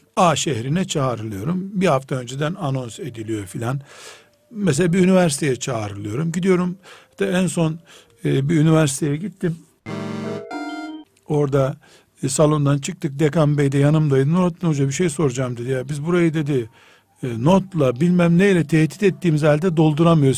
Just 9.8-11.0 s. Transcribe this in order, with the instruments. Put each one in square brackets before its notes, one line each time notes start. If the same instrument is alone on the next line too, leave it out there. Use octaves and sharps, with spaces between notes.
[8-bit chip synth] A2 D#3 G3 [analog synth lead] A3 [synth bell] C7
[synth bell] G#4 A#4 E5
[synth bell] D4 F#5 [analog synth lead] D#4 [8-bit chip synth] F5
[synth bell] G7